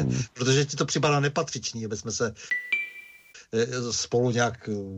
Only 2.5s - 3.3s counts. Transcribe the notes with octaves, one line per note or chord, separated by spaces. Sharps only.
B6
D7